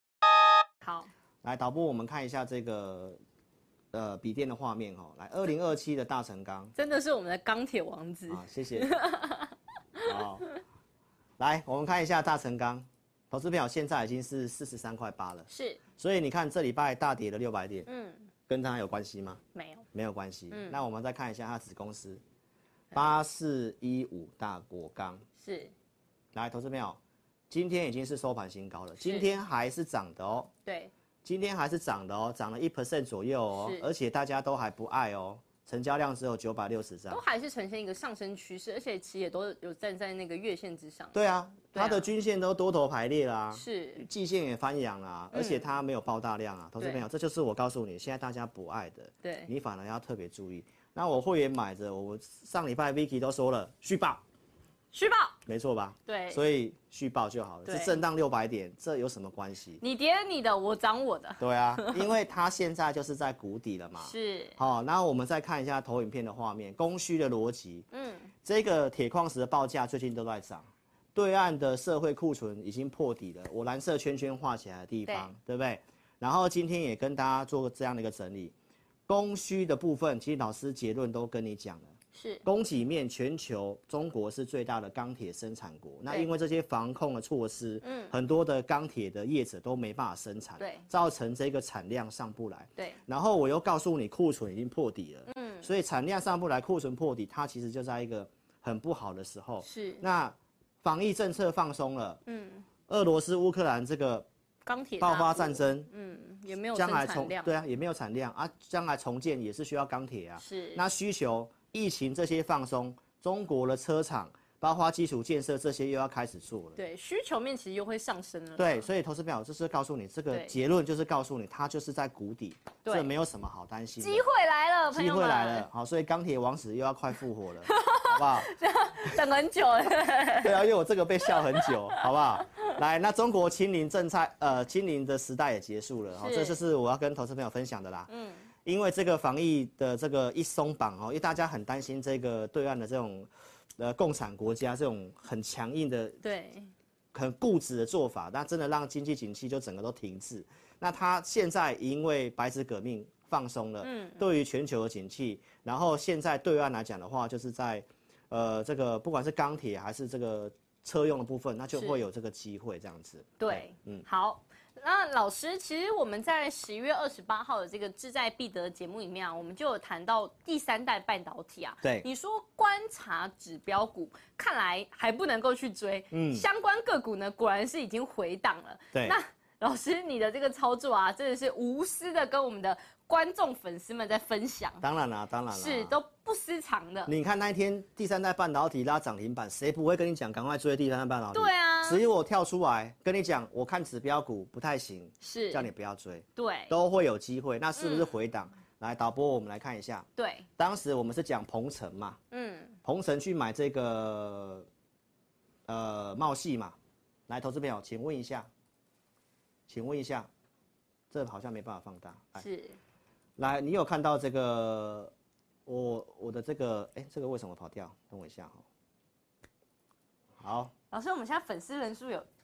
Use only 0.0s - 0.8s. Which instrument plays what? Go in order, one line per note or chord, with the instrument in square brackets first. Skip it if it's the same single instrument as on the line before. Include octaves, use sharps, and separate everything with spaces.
[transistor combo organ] D#5 G#5 A5 D#6